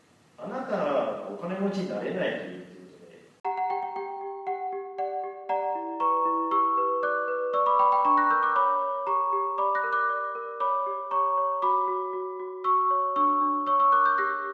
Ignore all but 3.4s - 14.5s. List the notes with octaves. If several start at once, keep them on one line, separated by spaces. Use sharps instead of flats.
G4 F#5 A#5
F#5
G4 G5
G5
G4 G5
G4
G4 F#5
G4
D5 F#5
G4
D5 F#5 A#5
E4
B4 A#5 C#6
E4
G4 C#6 E6
B4
D5 D6 F#6
B4
D5 C#6 E6
B5 D6
D5 G5 B5
G5 B5
D4 A#5 C#6
F#6 A#6
A#4 E6 G6
D6 F#6
C#5 B5 D6
C#5
G4 A#5 C#6
G4
D5 B5 D6
F#6 A#6
A#4
D6 F#6
D5
A#4
C#5 B5 D6
G4
C#5 A#5 C#6
C#5
F#4 B5 D6
F#4
F#4
F#4
F#4 C#6 E6
C#5
D4 C#6 E6
D4
C#5 C#6 E6
C#6 E6
A#4 D6 F#6
E6 G6
G4 F#6 A#6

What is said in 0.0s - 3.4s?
あなたがお金持ちになれないということで